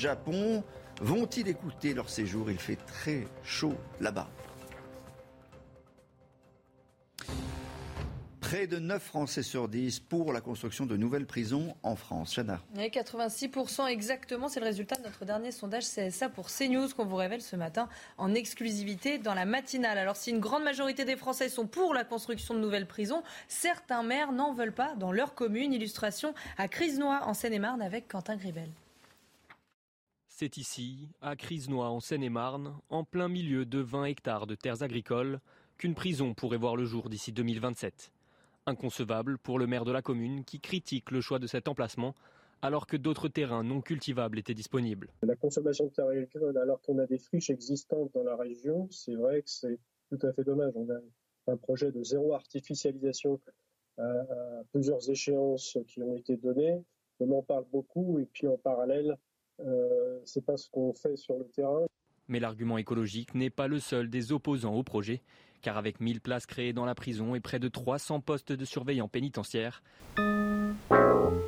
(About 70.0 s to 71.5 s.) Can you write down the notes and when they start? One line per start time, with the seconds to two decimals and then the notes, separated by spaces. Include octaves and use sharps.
70.17 G#3 D#6 A6
70.91 B1 C4 C#4 E4 G#4 B4 C#5 E5
71.09 A4
71.25 F2